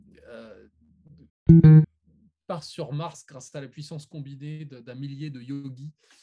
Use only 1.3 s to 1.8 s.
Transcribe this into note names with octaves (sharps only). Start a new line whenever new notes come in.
E3
D#3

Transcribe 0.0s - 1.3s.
euh,